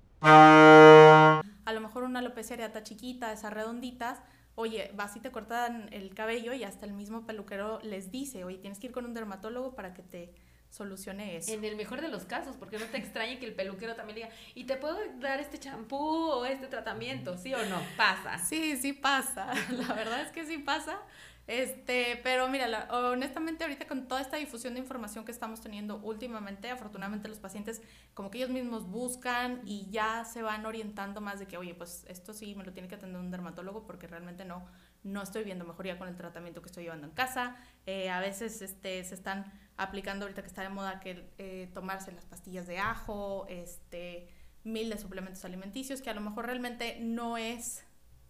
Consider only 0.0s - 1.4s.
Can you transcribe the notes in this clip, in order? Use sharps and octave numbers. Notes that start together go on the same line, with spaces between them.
D#3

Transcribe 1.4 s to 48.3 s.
A lo mejor una alopecia areata chiquita, esas redonditas, oye, vas y te cortan el cabello y hasta el mismo peluquero les dice, oye, tienes que ir con un dermatólogo para que te solucione eso. En el mejor de los casos, porque no te extrañe que el peluquero también diga, ¿y te puedo dar este champú o este tratamiento? ¿Sí o no? Pasa. Sí, sí pasa. La verdad es que sí pasa. Este, pero mira, honestamente ahorita con toda esta difusión de información que estamos teniendo últimamente, afortunadamente los pacientes como que ellos mismos buscan y ya se van orientando más de que, oye, pues esto sí me lo tiene que atender un dermatólogo porque realmente no, no estoy viendo mejoría con el tratamiento que estoy llevando en casa. Eh, a veces este, se están aplicando ahorita que está de moda que eh, tomarse las pastillas de ajo, este, mil de suplementos alimenticios, que a lo mejor realmente no es